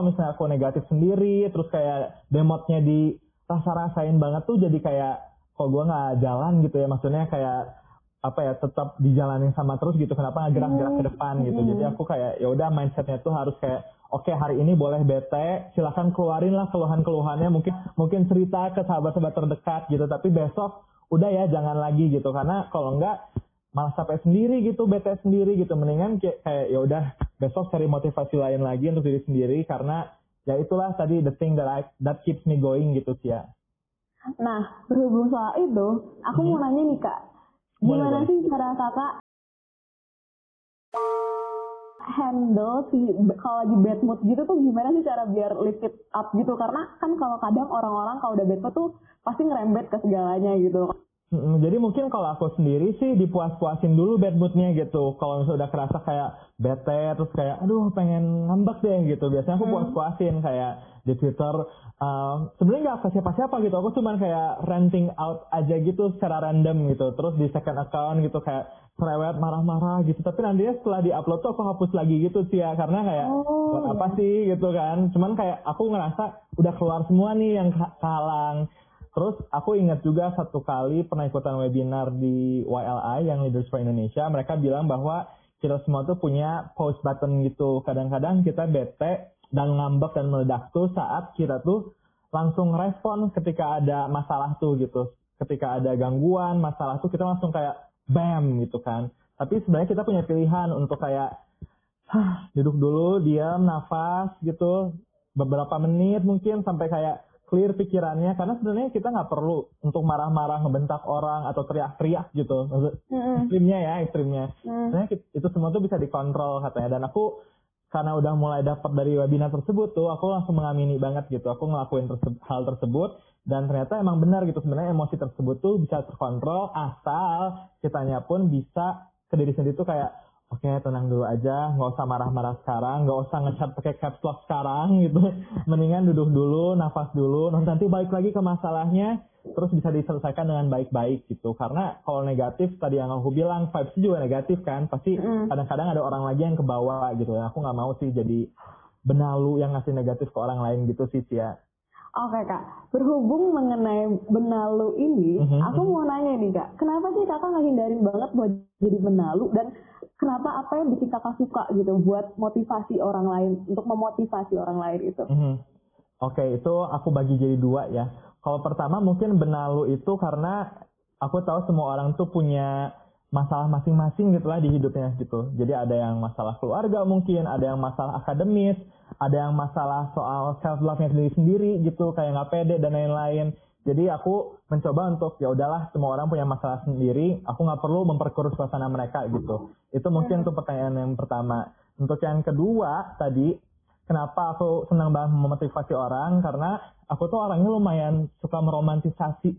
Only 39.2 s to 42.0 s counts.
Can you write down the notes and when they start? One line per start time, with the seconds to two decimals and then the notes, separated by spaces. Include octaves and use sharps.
40.94 A4 F5 A#5 D6